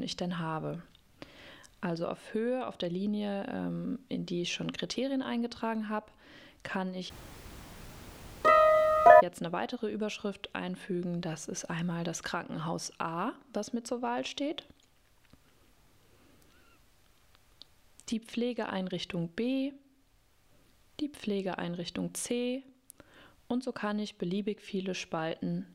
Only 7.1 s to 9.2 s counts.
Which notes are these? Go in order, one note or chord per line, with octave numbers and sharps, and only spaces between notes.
D#5 E5
B4 D#5 F5